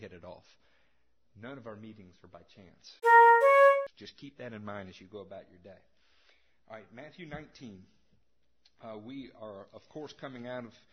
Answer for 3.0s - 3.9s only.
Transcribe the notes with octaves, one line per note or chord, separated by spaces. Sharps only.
A#4
C#5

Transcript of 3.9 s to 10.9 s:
Just keep that in mind as you go about your day. All right, Matthew 19. Uh, we are, of course, coming out of